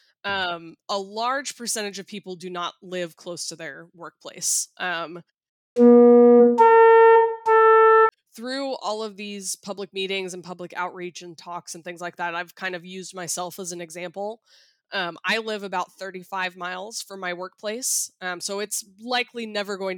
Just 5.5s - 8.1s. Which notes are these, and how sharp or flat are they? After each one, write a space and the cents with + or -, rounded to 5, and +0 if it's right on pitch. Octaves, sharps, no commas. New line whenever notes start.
B3 -45
A#4 -45
A4 +15